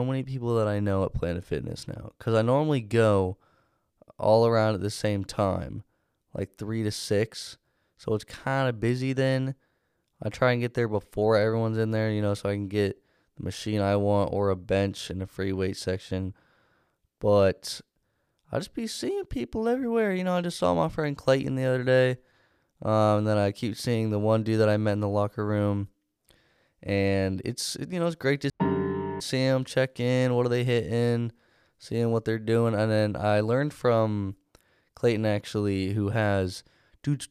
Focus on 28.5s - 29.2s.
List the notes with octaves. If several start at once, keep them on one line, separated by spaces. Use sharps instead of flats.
F#2 D3 G3 A#5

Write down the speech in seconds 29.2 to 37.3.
see them check in. What are they hitting? Seeing what they're doing, and then I learned from Clayton actually, who has dude's